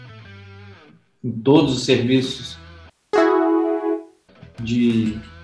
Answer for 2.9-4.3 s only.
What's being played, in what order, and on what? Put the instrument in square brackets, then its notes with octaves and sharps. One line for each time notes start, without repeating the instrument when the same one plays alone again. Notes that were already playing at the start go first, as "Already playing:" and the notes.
[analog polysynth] E4 F#4 G#4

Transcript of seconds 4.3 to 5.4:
de,